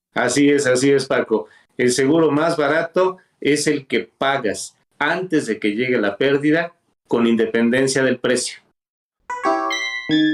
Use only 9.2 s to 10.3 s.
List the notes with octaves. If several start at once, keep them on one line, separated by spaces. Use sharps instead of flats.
B4
E4 G4 C#5
C6 B6
D#3 G#6 A6